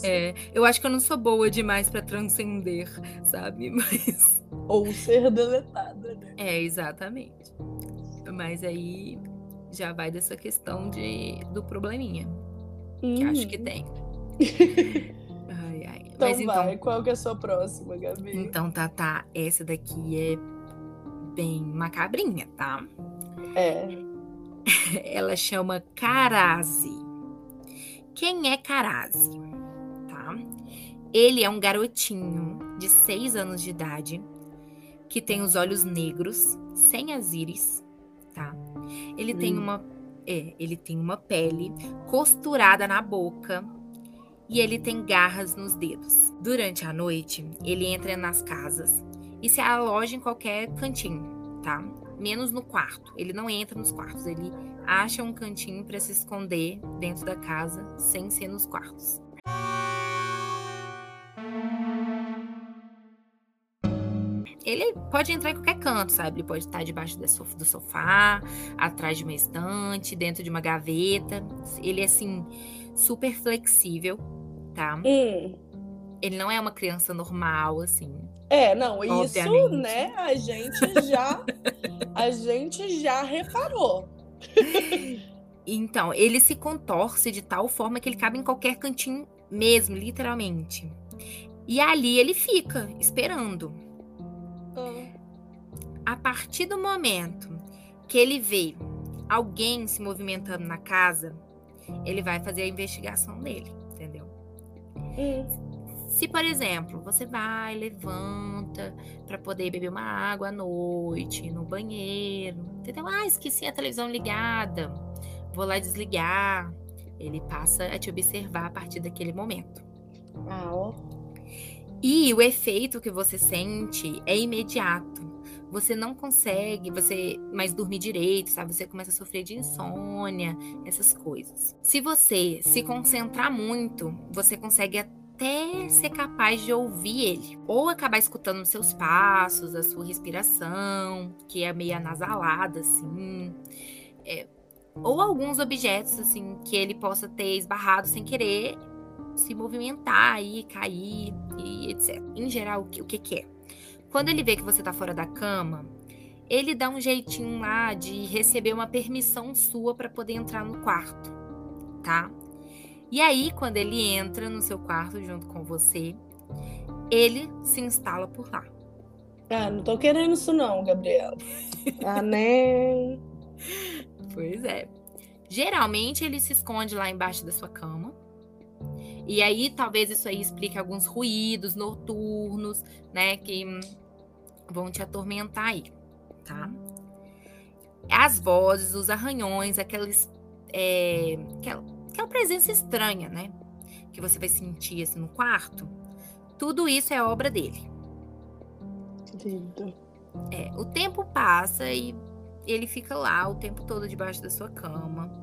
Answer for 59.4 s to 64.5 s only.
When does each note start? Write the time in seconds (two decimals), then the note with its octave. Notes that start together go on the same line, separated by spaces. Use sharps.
59.46 A#2 F#4 G4 C#5
61.37 A3 A#3
63.84 G#2 F#3